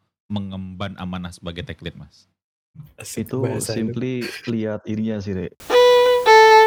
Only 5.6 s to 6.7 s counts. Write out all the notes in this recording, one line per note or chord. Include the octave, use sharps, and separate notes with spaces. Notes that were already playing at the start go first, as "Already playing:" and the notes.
B4
A4